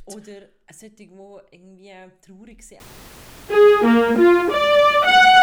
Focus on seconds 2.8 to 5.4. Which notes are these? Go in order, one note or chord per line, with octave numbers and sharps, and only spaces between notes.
G#4
A#3
F4
D5
F#5